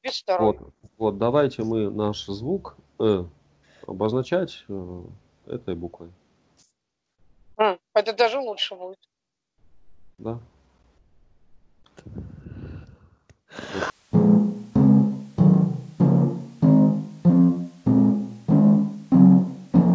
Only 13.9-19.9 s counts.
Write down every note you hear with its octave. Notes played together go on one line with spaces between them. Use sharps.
A#2 F3 G#3
C#3 G#3 C4
C3 D#3 F#3
C#3 F3 A#3
D#3 G#3 C4
F3 C4
A#2 G#3 C4
D#3 G#3 C#4
C#3 F#3 C4
C3 F3 A#3 C#4